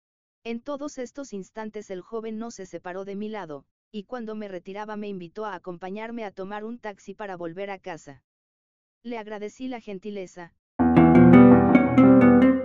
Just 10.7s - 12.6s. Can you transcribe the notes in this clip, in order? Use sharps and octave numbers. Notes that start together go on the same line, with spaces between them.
E2
E2 E3
B2 F3
G3 B3
E2
E2
C#4
B2
C4
G3
E2 B3
C4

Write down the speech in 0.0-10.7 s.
En todos estos instantes el joven no se separó de mi lado, y cuando me retiraba me invitó a acompañarme a tomar un taxi para volver a casa. Le agradecí la gentileza,